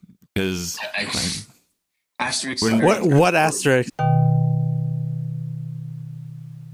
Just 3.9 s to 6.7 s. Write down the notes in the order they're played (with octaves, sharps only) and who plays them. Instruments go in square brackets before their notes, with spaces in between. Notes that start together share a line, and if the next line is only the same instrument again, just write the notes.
[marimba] B2 D#3 G5